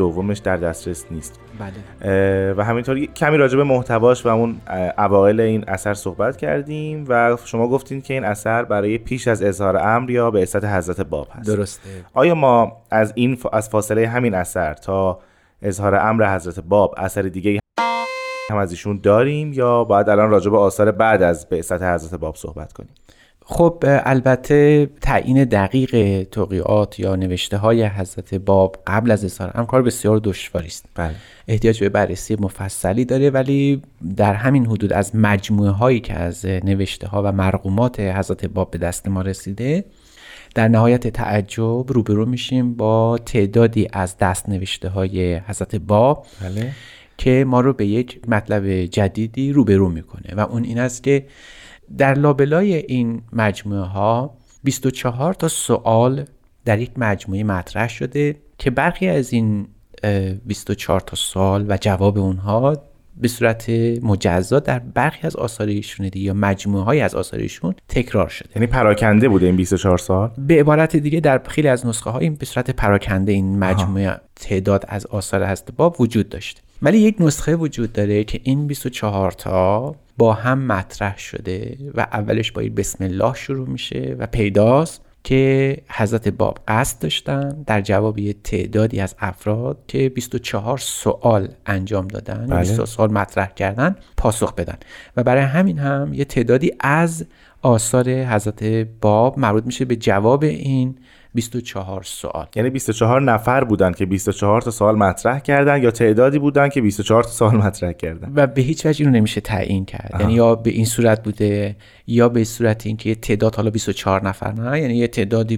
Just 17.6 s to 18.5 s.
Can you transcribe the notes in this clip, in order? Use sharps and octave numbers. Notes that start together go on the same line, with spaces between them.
A#3 C5